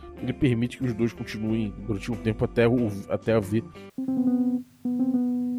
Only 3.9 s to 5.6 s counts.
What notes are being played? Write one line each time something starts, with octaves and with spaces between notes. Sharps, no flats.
C4
C4
B3
B3
B3
C4
B3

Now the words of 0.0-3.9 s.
ele permite que os dois continuem durante um tempo até, até haver